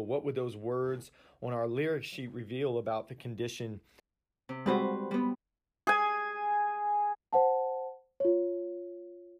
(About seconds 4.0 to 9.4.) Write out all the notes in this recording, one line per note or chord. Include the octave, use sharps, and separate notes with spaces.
C3
G3 G#3 C4 F#4 B4 C5
G3 B3
G#4 G#5
C5 F#5 A5
F4 C#5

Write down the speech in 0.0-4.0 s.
What would those words on our lyric sheet reveal about the condition